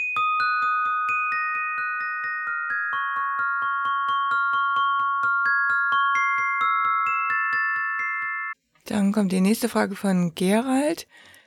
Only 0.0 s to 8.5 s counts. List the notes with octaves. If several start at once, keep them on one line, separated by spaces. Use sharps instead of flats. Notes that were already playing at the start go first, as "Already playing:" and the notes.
Already playing: D#7
D#6
F#6
D#6
D#6
D#7
A#6
D#7
F#6
A#6
A#6
F6
G#6
C#6
C#6
F6
C#6
C#6
C#6
F6
C#6
C#6
C#6
F6
G#6
F6
C#6
C7
C7
E6
E6
E7
A6
A6
A6
C7
A6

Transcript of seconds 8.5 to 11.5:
Dann kommt die nächste Frage von Gerald.